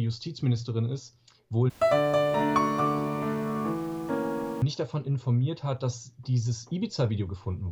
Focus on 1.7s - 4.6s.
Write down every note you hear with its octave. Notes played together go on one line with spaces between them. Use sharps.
E5
D3 D5
D5
A3 A#5
D4
C#6
D3 D6
A3 D4
E3
A#3 C#4